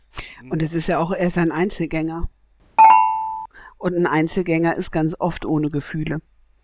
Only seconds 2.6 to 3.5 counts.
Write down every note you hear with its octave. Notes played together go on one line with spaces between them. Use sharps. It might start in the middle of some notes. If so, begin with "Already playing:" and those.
A5
G5
B5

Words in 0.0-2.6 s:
Und es ist ja auch, er ist ein Einzelgänger.